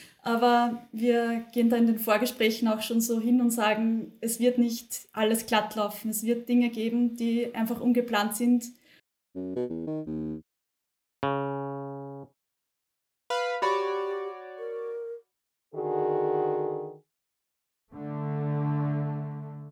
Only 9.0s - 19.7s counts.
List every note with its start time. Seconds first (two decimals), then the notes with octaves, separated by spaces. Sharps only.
9.35 F#2
9.56 B2
9.70 E2
9.87 D#3
10.06 D#2
11.23 C#3
13.30 B4 F5 B5
13.62 F#4 G4 C#5 D5 B5
14.59 A#4
15.75 D3 D#3 F#4 G#4
17.94 D3 A3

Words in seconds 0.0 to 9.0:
Aber wir gehen da in den Vorgesprächen auch schon so hin und sagen, es wird nicht alles glatt laufen. Es wird Dinge geben, die einfach ungeplant sind.